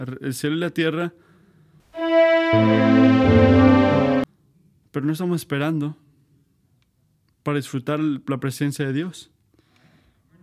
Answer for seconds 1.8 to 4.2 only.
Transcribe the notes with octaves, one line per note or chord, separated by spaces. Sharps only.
E4
A2 C4
E2 G2 A#2 D3
D4
C#3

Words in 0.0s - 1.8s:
el cielo y la tierra.